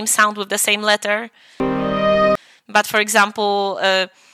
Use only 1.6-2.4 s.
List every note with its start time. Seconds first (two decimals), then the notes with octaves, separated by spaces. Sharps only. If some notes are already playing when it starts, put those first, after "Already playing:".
Already playing: D#3 G3 C4
1.80 D#5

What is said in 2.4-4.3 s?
But for example, uh,